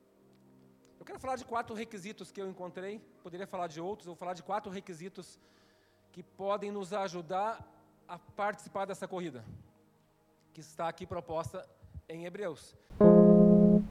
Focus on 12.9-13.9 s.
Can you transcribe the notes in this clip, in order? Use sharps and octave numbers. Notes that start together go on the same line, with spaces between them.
F3 G#3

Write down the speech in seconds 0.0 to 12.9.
Eu quero falar de quatro requisitos que eu encontrei, poderia falar de outros, vou falar de quatro requisitos que podem nos ajudar a participar dessa corrida, que está aqui proposta em Hebreus.